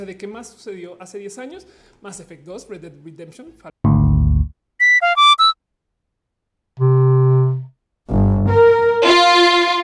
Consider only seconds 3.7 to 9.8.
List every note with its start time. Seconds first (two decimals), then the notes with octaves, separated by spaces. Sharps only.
3.84 G#1 D2
4.80 B6
5.01 F5
5.16 D6
5.39 E6
6.80 C3
8.11 G1
8.49 A#4
9.07 F4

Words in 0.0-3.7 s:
de qué más sucedió hace 10 años. Mass Effect 2, Red Dead Redemption,